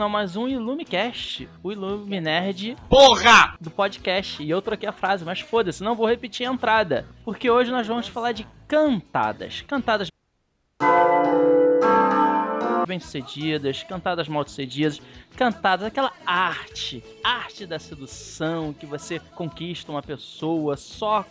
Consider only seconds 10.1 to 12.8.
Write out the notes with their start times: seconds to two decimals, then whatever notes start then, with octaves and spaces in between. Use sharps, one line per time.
10.80 D3 F3 B4 F5
11.24 E3
11.81 G3 A3 C4 G#4
12.11 D4
12.61 A#3 F4